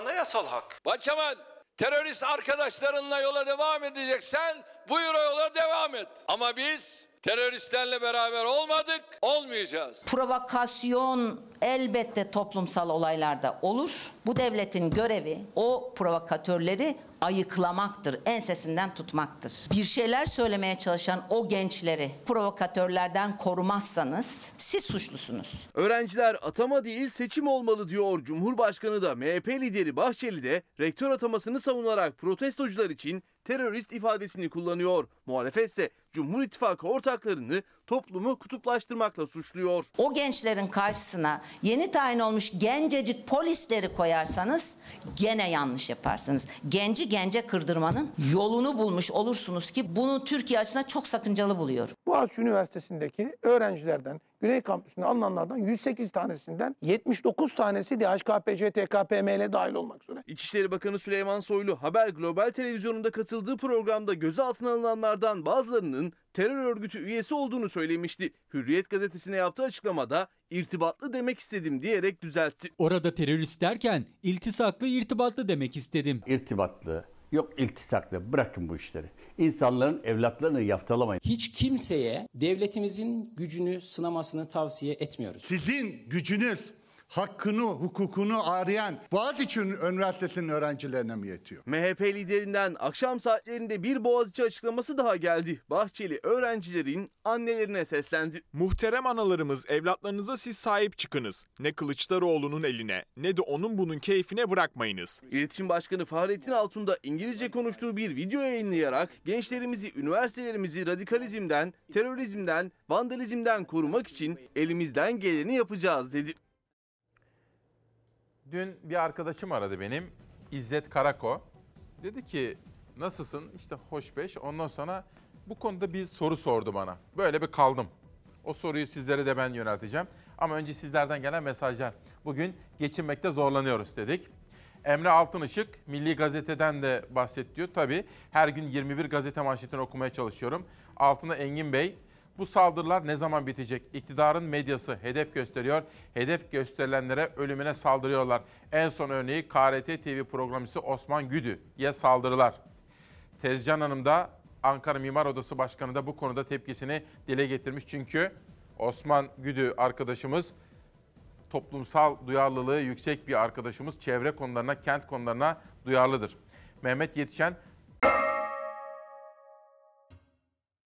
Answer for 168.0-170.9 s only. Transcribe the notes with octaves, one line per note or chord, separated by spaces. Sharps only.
C#5 D#5 G#5 D6 E6 C7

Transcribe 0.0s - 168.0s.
anayasal hak. Bak Kemal, terörist arkadaşlarınla yola devam edeceksen buyur o yola devam et. Ama biz teröristlerle beraber olmadık, olmayacağız. Provokasyon elbette toplumsal olaylarda olur. Bu devletin görevi o provokatörleri ayıklamaktır, ensesinden tutmaktır. Bir şeyler söylemeye çalışan o gençleri provokatörlerden korumazsanız siz suçlusunuz. Öğrenciler atama değil seçim olmalı diyor Cumhurbaşkanı da MHP lideri Bahçeli de rektör atamasını savunarak protestocular için terörist ifadesini kullanıyor. Muhalefet ise Cumhur İttifakı ortaklarını toplumu kutuplaştırmakla suçluyor. O gençlerin karşısına yeni tayin olmuş gencecik polisleri koyarsanız gene yanlış yaparsınız. Genci gence kırdırmanın yolunu bulmuş olursunuz ki bunu Türkiye açısından çok sakıncalı buluyorum. Boğaziçi Üniversitesi'ndeki öğrencilerden, Güney Kampüsü'nde alınanlardan 108 tanesinden 79 tanesi DHKPC, TKPML dahil olmak üzere. İçişleri Bakanı Süleyman Soylu Haber Global Televizyonu'nda katıldığı programda gözaltına alınanlardan bazılarının terör örgütü üyesi olduğunu söylemişti. Hürriyet gazetesine yaptığı açıklamada irtibatlı demek istedim diyerek düzeltti. Orada terörist derken iltisaklı irtibatlı demek istedim. İrtibatlı, yok iltisaklı bırakın bu işleri. İnsanların evlatlarını yaftalamayın. Hiç kimseye devletimizin gücünü sınamasını tavsiye etmiyoruz. Sizin gücünüz hakkını, hukukunu arayan Boğaziçi Üniversitesi'nin öğrencilerine mi yetiyor? MHP liderinden akşam saatlerinde bir Boğaziçi açıklaması daha geldi. Bahçeli öğrencilerin annelerine seslendi. Muhterem analarımız evlatlarınıza siz sahip çıkınız. Ne Kılıçdaroğlu'nun eline ne de onun bunun keyfine bırakmayınız. İletişim Başkanı Fahrettin Altun da İngilizce konuştuğu bir video yayınlayarak gençlerimizi, üniversitelerimizi radikalizmden, terörizmden, vandalizmden korumak için elimizden geleni yapacağız dedi. Dün bir arkadaşım aradı benim. İzzet Karako. Dedi ki nasılsın? İşte hoş beş. Ondan sonra bu konuda bir soru sordu bana. Böyle bir kaldım. O soruyu sizlere de ben yönelteceğim. Ama önce sizlerden gelen mesajlar. Bugün geçinmekte zorlanıyoruz dedik. Emre Altınışık Milli Gazete'den de bahset diyor. Tabii her gün 21 gazete manşetini okumaya çalışıyorum. Altına Engin Bey bu saldırılar ne zaman bitecek? İktidarın medyası hedef gösteriyor. Hedef gösterilenlere ölümüne saldırıyorlar. En son örneği KRT TV programcısı Osman Güdü'ye saldırılar. Tezcan Hanım da Ankara Mimar Odası Başkanı da bu konuda tepkisini dile getirmiş. Çünkü Osman Güdü arkadaşımız toplumsal duyarlılığı yüksek bir arkadaşımız. Çevre konularına, kent konularına duyarlıdır. Mehmet Yetişen